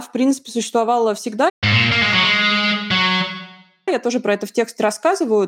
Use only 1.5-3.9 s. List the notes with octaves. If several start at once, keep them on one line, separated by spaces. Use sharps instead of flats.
G#2
A#2
A#3
G#3
F#3
G#3
F#3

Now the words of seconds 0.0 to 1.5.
в принципе, существовала всегда.